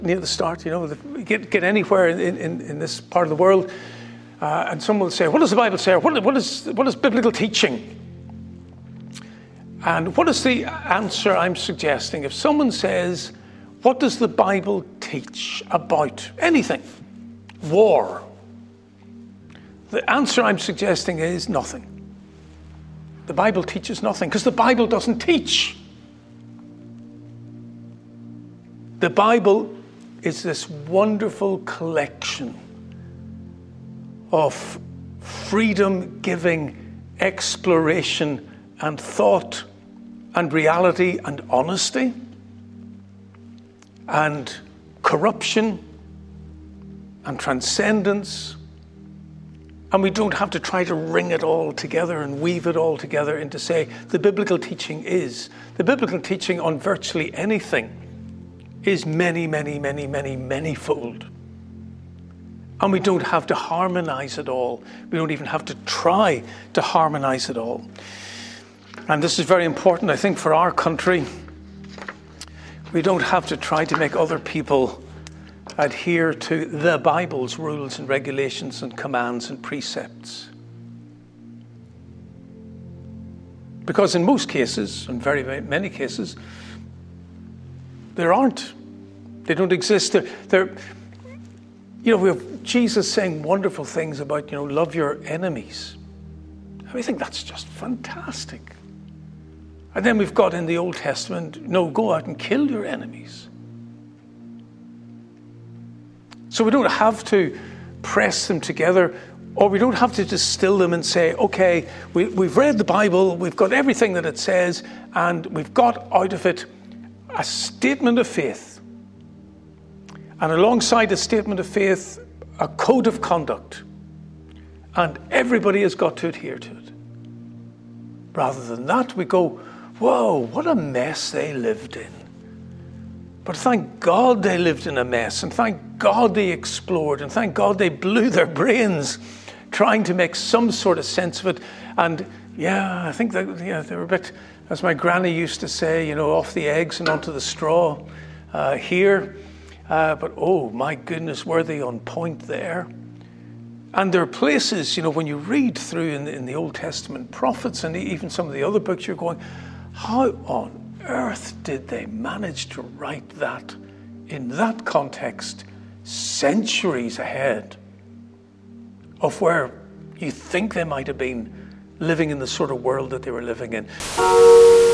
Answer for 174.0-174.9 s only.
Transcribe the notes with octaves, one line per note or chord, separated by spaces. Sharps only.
F#3 A#4